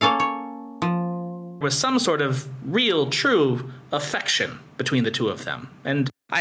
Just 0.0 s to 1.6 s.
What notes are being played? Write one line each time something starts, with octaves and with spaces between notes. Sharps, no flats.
A#3 C#4 A4 F5
C#5
F3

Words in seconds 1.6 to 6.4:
was some sort of real, true affection between the two of them. And I